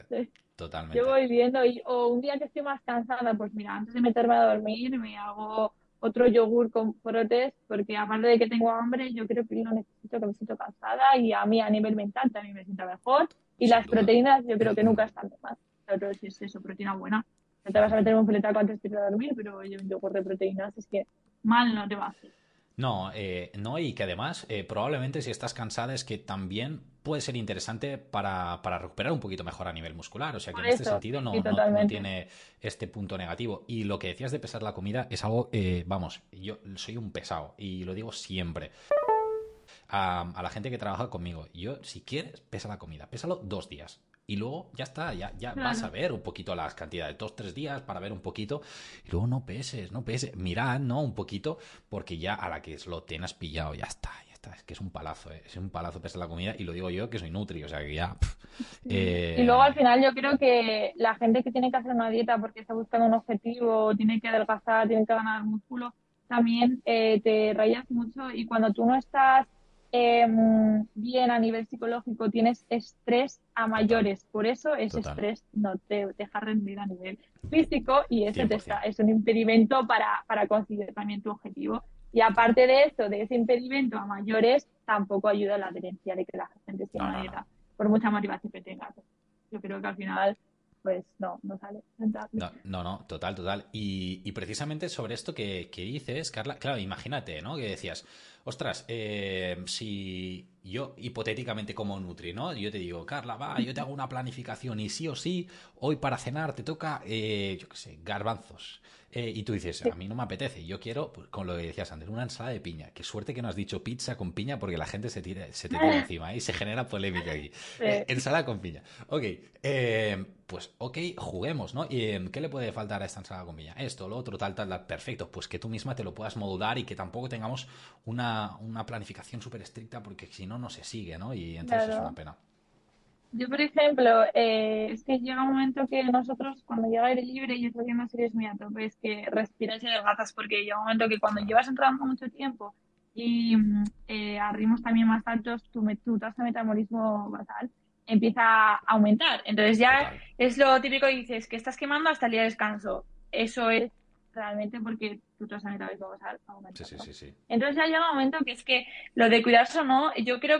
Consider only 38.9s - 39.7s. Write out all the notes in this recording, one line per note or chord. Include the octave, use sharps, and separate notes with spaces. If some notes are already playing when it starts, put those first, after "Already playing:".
D5
D#5
B4
A4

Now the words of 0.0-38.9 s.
sé. Totalmente. Yo voy viendo, y, o un día que estoy más cansada, pues mira, antes de meterme a dormir, me hago otro yogur con protes, porque aparte de que tengo hambre, yo creo que lo necesito, que me siento cansada, y a mí a nivel mental también me siento mejor. Y Sin las duda. proteínas yo creo que nunca están de más. Pero si es eso, proteína buena. No te vas a meter un filetaco antes de ir a dormir, pero oye, un yogur de proteínas es que mal no te va a hacer. No, eh, no, y que además, eh, probablemente si estás cansada es que también puede ser interesante para, para recuperar un poquito mejor a nivel muscular. O sea que en este sentido no, no- tiene este punto negativo. Y lo que decías de pesar la comida es algo, eh, vamos, yo soy un pesado y lo digo siempre